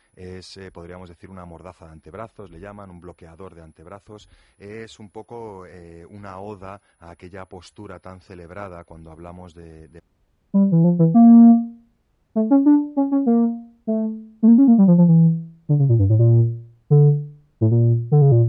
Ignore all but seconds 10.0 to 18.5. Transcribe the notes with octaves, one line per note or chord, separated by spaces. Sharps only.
G3
E3
F3
E3
A#3
A3
C#4
D4
C#4
C#4
A#3
A3
A3
A#3
C#4
A#3
G3
F3
F3
E3
D3
C#3
A#2
G2
A2
A#2
D3
A2
A#2
D3
C#3
A#2